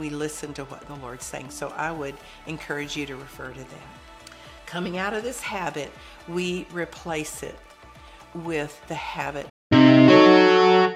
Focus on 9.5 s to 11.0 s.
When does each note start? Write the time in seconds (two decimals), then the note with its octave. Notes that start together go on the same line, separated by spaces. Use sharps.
9.72 C3 D#4
10.08 F#4 A4 C#5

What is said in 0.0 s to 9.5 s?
we listen to what the Lord's saying. So I would encourage you to refer to that. Coming out of this habit, we replace it with the habit